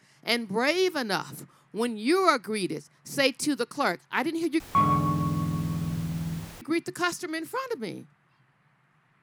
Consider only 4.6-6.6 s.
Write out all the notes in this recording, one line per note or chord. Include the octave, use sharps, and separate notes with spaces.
E2 G#2 D3 C#6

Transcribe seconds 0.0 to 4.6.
and brave enough, when you are greeted, say to the clerk, I didn't hear you